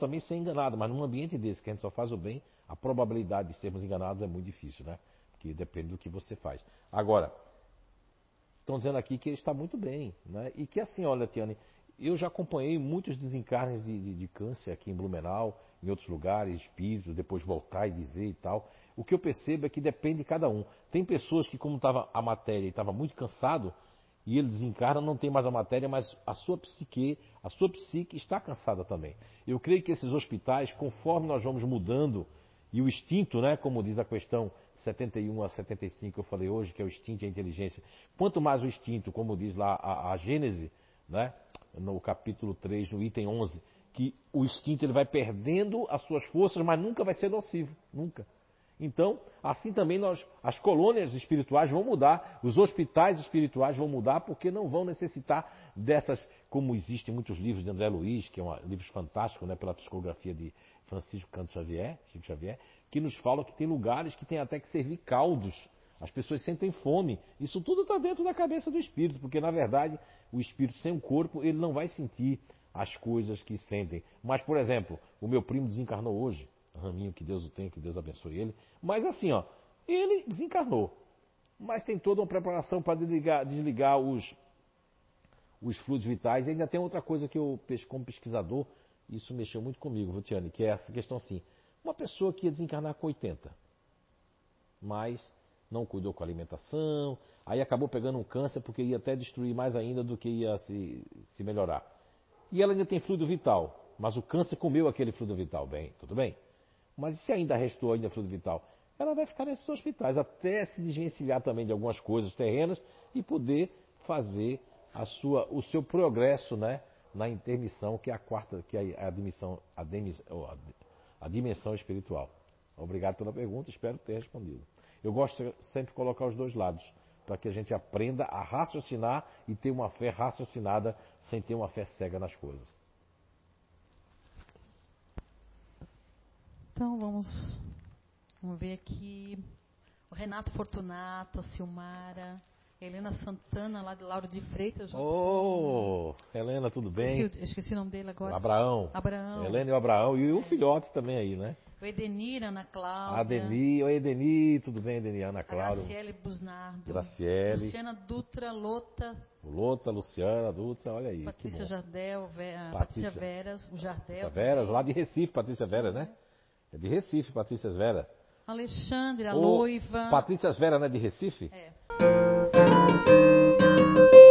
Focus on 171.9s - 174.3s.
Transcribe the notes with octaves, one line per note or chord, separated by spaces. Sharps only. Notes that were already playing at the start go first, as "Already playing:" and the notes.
Already playing: A#4
A2 F3
D#2 D3 F3 C5
A#4
B4
A#4
G2 D#3 C5
F#2 D#3 C5
C#5
C5
E3 C5